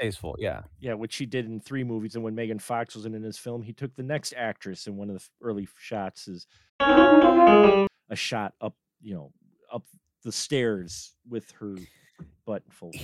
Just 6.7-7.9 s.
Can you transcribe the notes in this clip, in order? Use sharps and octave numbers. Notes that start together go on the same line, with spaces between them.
C#4
C4 D#4
C#4 F4
D#4
C4 F4
F4
G#3
G3